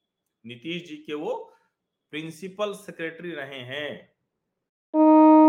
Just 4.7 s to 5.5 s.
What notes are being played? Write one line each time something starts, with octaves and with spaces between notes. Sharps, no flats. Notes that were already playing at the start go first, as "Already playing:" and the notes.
D#4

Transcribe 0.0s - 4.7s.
नीतीश जी के वो प्रिंसिपल सेक्रेटरी रहे हैं